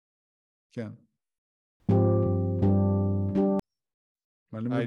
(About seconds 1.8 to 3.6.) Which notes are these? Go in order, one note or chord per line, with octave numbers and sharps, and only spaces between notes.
G#2 F3 C4 G4
G2
G2 G3 D4 G4
G3 D4 G4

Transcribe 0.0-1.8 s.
כן.